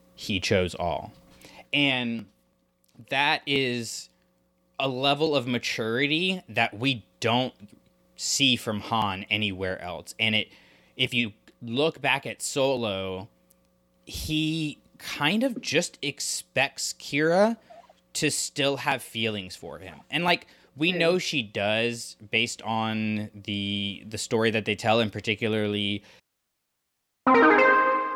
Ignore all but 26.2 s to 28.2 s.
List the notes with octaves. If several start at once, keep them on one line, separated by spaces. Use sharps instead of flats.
C4
A#4
D#4
G#4
C5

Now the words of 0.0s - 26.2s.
He chose all. And that is a level of maturity that we don't see from Han anywhere else. And it if you look back at Solo, he kind of just expects Qi'ra to still have feelings for him. And like we know she does based on the the story that they tell and particularly